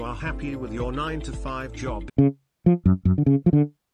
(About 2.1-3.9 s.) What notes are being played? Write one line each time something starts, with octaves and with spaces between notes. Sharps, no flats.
C#3
F3
F#2
F#2
D3
C#3
F3
D3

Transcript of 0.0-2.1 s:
are happy with your 9 to 5 job